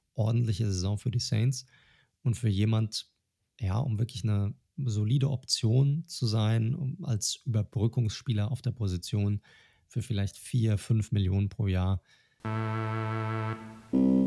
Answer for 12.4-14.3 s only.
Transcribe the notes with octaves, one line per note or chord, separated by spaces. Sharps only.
A2
C2